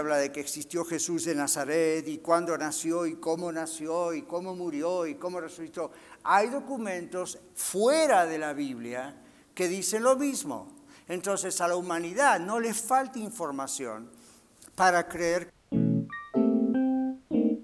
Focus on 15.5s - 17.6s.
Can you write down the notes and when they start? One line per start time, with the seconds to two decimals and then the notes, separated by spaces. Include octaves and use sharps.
15.72 B2 E3 A3 C#4
16.10 D6 A#6
16.34 A3 A#3 C4 G4 A4 E5
16.74 C4 G5
17.31 A3 A#3 C4 D4 D#4